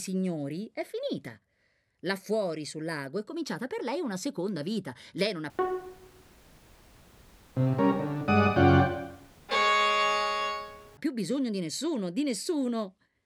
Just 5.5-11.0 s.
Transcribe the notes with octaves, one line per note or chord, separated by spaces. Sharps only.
F#4
C3
G3 C#4 A#4
D3
G2 G#3 D5 F#5 D#6
F#2 C#3 F4 D5 F#5 G5
G#3 C#5